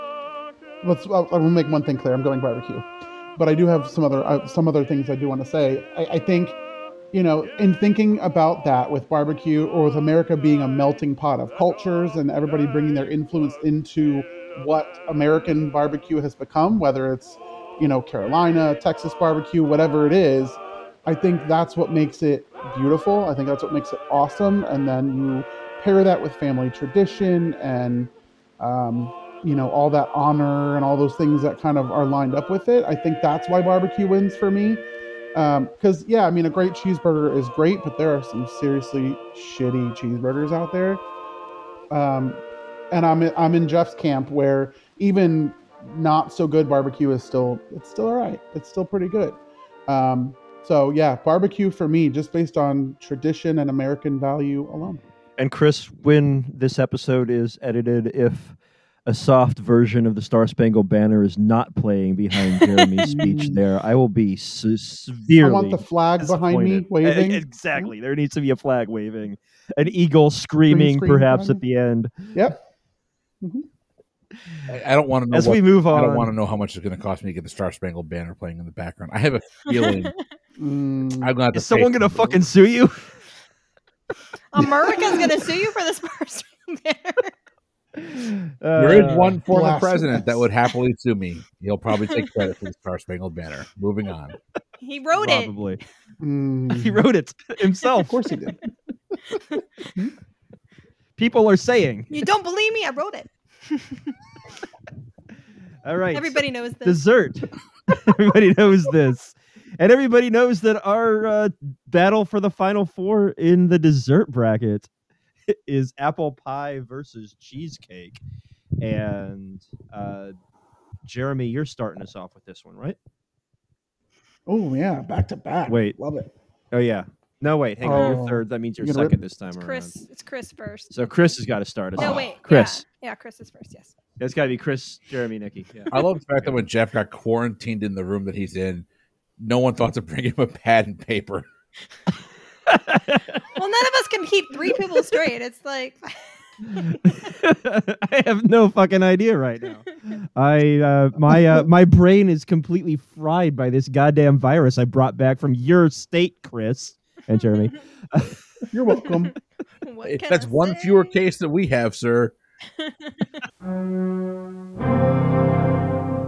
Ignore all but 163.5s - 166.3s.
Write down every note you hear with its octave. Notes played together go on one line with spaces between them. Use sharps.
F#3
G1 C3 E3 A#3 C4